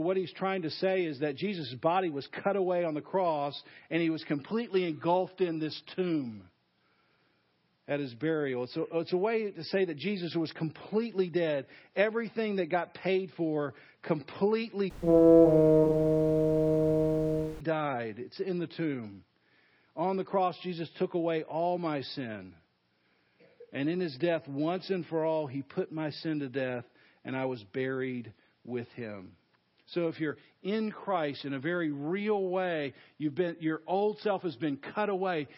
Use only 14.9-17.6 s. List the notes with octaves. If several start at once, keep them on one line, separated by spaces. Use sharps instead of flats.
E3
D#3
D#3